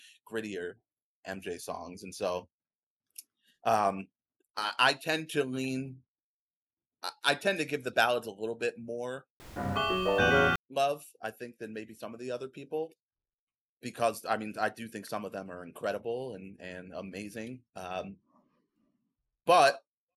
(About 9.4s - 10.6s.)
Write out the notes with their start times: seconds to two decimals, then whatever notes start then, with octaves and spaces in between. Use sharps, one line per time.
9.56 F#1 C2 G2
9.76 G#4 E5 C#6 D6 F#6 G7
9.90 F#3
10.05 G2 D#5 A5
10.18 D1 A1 E2 F#5 G6 D#7 F#7
10.31 C#3 F6 B6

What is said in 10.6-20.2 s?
love, I think, than maybe some of the other people because I mean I do think some of them are incredible and and amazing. Um, but